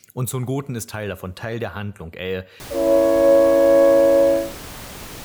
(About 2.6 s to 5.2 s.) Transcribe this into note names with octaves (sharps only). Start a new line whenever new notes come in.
C#4 E4 A#4 C#5